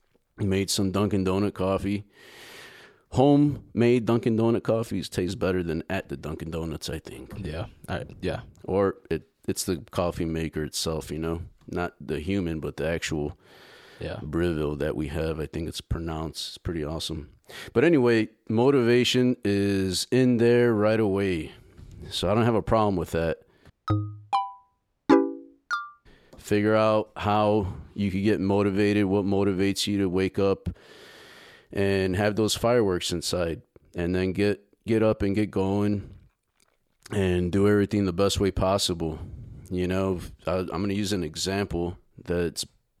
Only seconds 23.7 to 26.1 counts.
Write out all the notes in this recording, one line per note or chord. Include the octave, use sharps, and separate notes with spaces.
G#2 D#6
G5 B5
C#4 E4 G4 B4
D6 F6